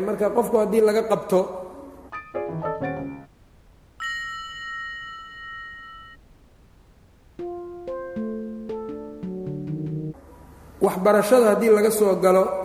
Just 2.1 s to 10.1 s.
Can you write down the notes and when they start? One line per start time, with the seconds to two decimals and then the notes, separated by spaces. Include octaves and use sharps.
2.12 D#6 A6 D7
2.34 F4 G#4 D5
2.48 D#3 E3
2.62 A4 D5 D#5 A5
2.80 D#1 C#4 C5 F#5 A6 D7
2.96 C#2
4.00 E6 A#6 F#7
7.39 F4
7.88 C5
8.16 A3
8.69 A4
8.89 D4
9.23 F#3
9.46 D3
9.67 D#3
9.86 D#3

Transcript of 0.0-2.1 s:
Marka qofku haddii laga qabto